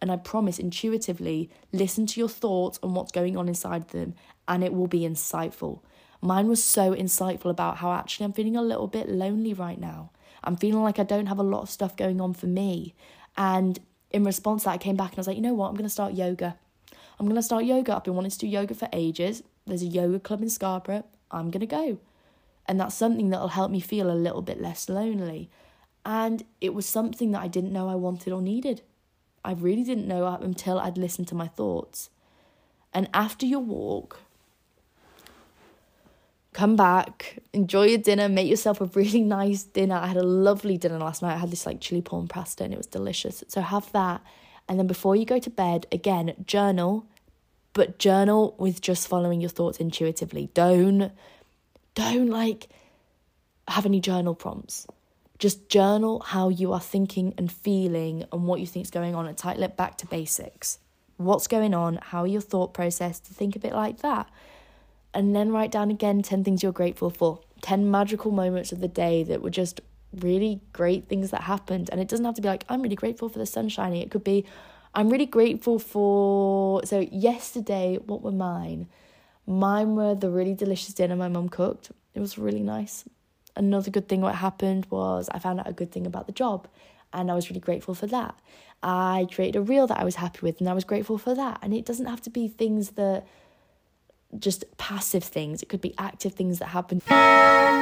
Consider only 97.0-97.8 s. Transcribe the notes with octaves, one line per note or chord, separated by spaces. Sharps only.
C#4 A#4 E5